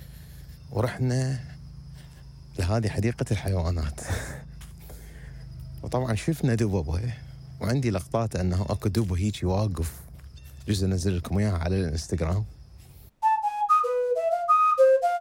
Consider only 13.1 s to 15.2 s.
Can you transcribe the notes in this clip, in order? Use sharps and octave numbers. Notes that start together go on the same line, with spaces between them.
A5
G#5
D#6
B4
E5
F5
D#6
C5
F5